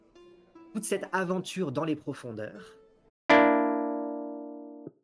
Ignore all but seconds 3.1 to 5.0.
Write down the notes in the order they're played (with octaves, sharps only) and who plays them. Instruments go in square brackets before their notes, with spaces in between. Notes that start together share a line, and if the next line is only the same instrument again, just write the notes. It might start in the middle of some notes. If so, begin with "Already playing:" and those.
[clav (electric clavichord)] A#3 D4 E4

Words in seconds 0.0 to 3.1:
toute cette aventure dans les profondeurs,